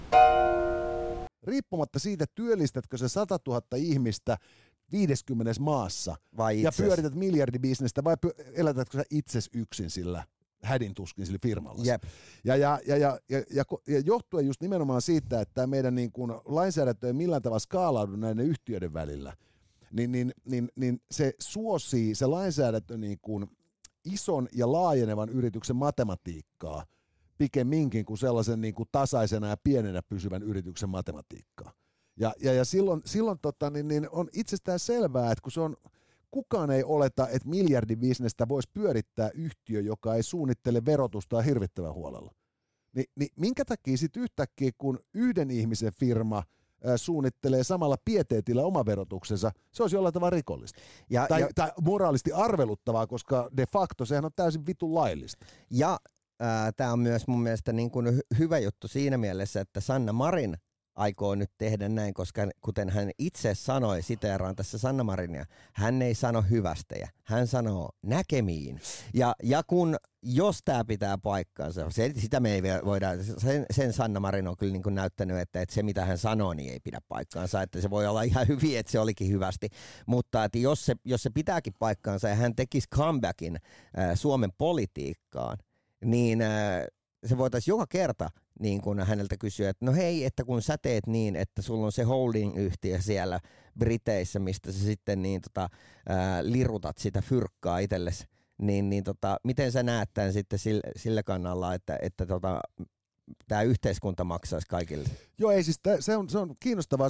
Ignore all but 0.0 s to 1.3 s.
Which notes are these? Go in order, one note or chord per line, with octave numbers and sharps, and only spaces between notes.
F4 A#4 D#5 F#5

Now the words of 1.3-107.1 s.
riippumatta siitä, työllistätkö se 100 000 ihmistä 50 maassa vai ja pyörität miljardibisnestä vai elätätkö sä itses yksin sillä hädin tuskin sillä firmalla. Yep. Ja, ja, ja, ja, ja, ja, ja johtuen just nimenomaan siitä, että meidän niin kuin lainsäädäntö ei millään tavalla skaalaudu näiden yhtiöiden välillä, niin, niin, niin, niin se suosii se lainsäädäntö niin kuin ison ja laajenevan yrityksen matematiikkaa– pikemminkin kuin sellaisen niin kuin tasaisena ja pienenä pysyvän yrityksen matematiikkaa. Ja, ja, ja silloin, silloin tota, niin, niin on itsestään selvää, että kun se on, kukaan ei oleta, että miljardibisnestä voisi pyörittää yhtiö, joka ei suunnittele verotusta hirvittävän huolella. Ni, niin minkä takia sitten yhtäkkiä, kun yhden ihmisen firma suunnittelee samalla pieteetillä oma verotuksensa, se olisi jollain tavalla rikollista. Ja, tai, ja, tai moraalisti arveluttavaa, koska de facto sehän on täysin vitun laillista. Ja Tämä on myös mun mielestä niin kuin hyvä juttu siinä mielessä, että Sanna Marin aikoo nyt tehdä näin, koska kuten hän itse sanoi, siteeraan tässä Sanna Marinia, hän ei sano hyvästejä, hän sanoo näkemiin. Ja, ja kun, jos tämä pitää paikkaansa, se, sitä me ei voida, sen, sen Sanna Marin on kyllä niin kuin näyttänyt, että, että se mitä hän sanoo, niin ei pidä paikkaansa, että se voi olla ihan hyvin, että se olikin hyvästi, mutta että jos se, jos se pitääkin paikkaansa ja hän tekisi comebackin äh, Suomen politiikkaan, niin äh, se voitaisiin joka kerta niin kun häneltä kysyä, että no hei, että kun sä teet niin, että sulla on se holding-yhtiö siellä Briteissä, mistä sä sitten niin tota, ää, äh, lirutat sitä fyrkkaa itsellesi, niin, niin tota, miten sä näet tämän sitten sillä, sillä kannalla, että, että tota, tämä yhteiskunta maksaisi kaikille? Joo, ei siis tää, se, on, se on kiinnostavaa.